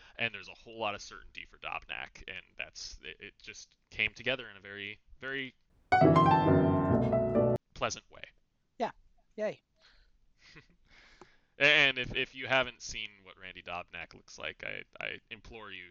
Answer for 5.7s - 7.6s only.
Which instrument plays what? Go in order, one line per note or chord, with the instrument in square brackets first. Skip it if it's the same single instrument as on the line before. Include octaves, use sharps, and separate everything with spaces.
[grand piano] F#5
G1 F#2 E3 E5
C6
G5
A5
G1 F#2 E3
C2 B2 A3
E5
B2 A3 D5